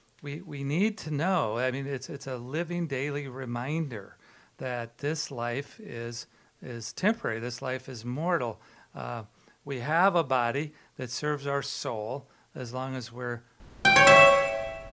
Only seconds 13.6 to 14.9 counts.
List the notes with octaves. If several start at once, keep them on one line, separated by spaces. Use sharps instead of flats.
G5
C#5
E5